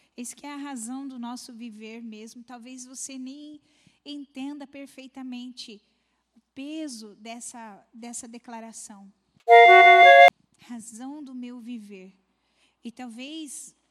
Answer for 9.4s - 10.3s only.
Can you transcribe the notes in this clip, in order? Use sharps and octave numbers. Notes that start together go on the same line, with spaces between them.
A#4 F5
F#4
F#4
C#5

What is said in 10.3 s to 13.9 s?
Razão do meu viver. E talvez